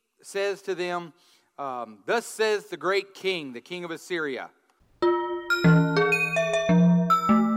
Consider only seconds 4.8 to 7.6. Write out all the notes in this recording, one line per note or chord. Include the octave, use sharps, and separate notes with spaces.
F4
F6
E3
G#4
D#7
E5
E5
F3
E6
A3